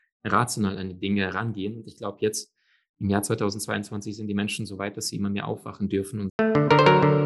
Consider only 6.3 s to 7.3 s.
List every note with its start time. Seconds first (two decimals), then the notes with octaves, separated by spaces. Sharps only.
6.39 A3
6.55 D3
6.71 D3 A#4
6.79 C5
6.86 F#3 A#4
7.03 D3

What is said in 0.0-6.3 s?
rational an die Dinge herangehen. Und ich glaube jetzt im Jahr 2022 sind die Menschen so weit, dass sie immer mehr aufwachen dürfen und